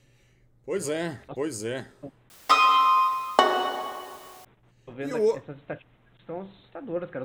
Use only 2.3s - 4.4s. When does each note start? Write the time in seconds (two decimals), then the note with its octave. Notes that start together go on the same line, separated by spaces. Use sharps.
2.49 C6 D#6 E6
3.39 F#4